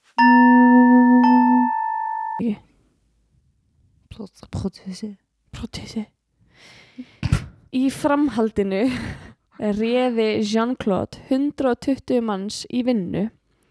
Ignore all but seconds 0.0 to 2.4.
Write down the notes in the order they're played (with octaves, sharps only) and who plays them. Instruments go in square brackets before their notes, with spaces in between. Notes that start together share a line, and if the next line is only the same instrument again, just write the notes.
[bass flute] B3 [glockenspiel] A#5 A6
[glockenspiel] A5